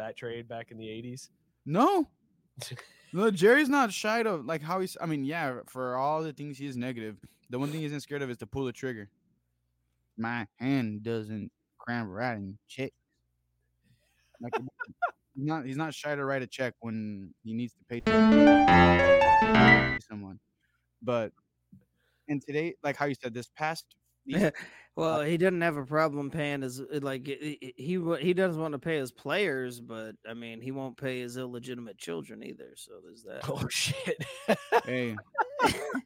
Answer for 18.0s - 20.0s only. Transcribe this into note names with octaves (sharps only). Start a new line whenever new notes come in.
A3
D4
G5
F2
C#5
A5
A3
C2
B6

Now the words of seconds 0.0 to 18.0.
that trade back in the eighties? No. no, Jerry's not shy to like how he's. I mean, yeah, for all the things he is negative, the one thing he isn't scared of is to pull the trigger. My hand doesn't cramp writing check. Like, he's not he's not shy to write a check when he needs to pay